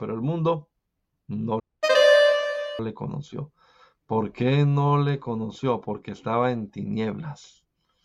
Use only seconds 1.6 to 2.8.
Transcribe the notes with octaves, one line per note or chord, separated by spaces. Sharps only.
D#5
C5
D5